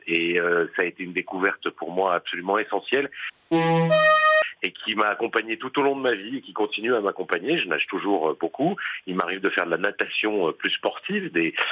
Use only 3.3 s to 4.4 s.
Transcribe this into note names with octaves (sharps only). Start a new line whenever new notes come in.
E3
D#5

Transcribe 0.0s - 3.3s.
Et ça a été une découverte pour moi absolument essentielle